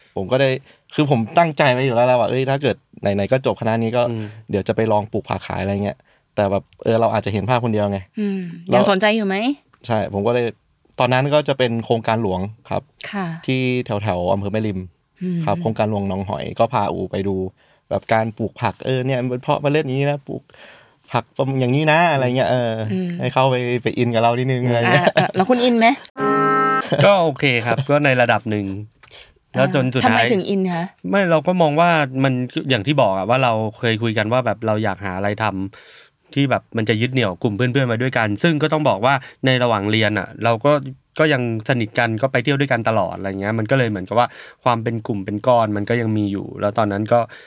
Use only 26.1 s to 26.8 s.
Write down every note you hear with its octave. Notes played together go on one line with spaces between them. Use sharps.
D#3 G#3 C4 C#4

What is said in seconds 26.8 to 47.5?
ก็โอเคครับ ก็ในระดับหนึ่งแล้วจนสุดทำท้าไมยถึงอินคะไม่เราก็มองว่ามันอย่างที่บอกอะว่าเราเคยคุยกันว่าแบบเราอยากหาอะไรทำที่แบบมันจะยึดเหนี่ยวกลุ่มเพื่อนๆมาด้วยกัน ซึ่งก็ต้องบอกว่าในระหว่างเรียนอะ เราก็ก็ยังสนิทกันก็ไปเที่ยวด้วยกันตลอดอะไรเงี้ยมันก็เลยเหมือนกับว่าความเป็นกลุ่มเป็นก้อนมันก็ยังมีอยู่ แล้วตอนนั้นก็